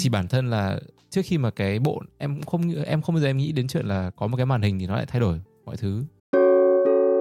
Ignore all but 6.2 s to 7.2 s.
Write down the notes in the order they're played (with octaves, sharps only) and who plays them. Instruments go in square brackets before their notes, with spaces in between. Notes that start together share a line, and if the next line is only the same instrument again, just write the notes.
[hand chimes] C#4 F#4 A4 C#5
C#4 F#4 A4